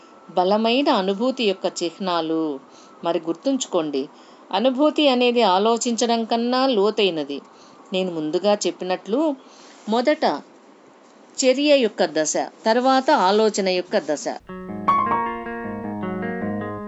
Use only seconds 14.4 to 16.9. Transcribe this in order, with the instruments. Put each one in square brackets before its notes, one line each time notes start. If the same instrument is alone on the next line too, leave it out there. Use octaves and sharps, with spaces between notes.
[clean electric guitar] F#3
G#2
[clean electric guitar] F4 [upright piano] C#6
[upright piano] C6
[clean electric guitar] A#3 [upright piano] A#5 C#6
[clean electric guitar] F4
A#3
G#2
G#2
F#3
A#3
G#2
G#3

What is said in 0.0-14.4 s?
బలమైన అనుభూతి యొక్క చిహ్నాలు. మరి గుర్తుంచుకోండి అనుభూతి అనేది ఆలోచించడం కన్నా లోతైనది. నేను ముందుగా చెప్పినట్లు మొదట చర్య యొక్క దశ తర్వాత ఆలోచన యొక్క దశ